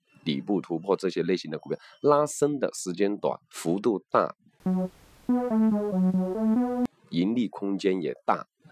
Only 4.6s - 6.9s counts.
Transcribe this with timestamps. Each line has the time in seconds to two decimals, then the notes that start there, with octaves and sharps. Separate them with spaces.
4.66 F#3
5.29 B3
5.50 A3
5.71 G#3
5.92 F#3
6.14 F#3
6.35 A3
6.56 B3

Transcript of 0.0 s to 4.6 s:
底部突破这些类型的股票，拉升的时间短、幅度大、